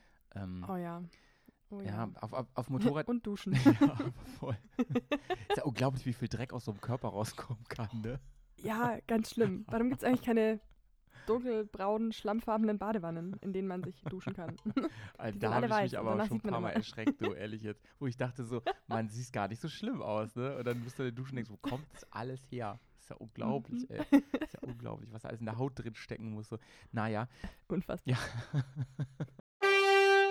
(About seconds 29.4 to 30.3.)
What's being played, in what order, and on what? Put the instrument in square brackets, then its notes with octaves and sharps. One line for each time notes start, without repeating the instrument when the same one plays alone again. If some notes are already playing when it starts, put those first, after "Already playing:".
[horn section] G4